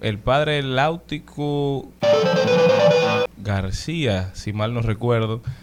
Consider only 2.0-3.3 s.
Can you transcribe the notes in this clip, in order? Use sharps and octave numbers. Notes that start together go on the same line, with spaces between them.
A2 D5
A4
F3
C5
A2 C5
B4
F3
B4
A2 C5
D5
E3 B4
A2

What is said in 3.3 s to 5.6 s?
García, si mal no recuerdo,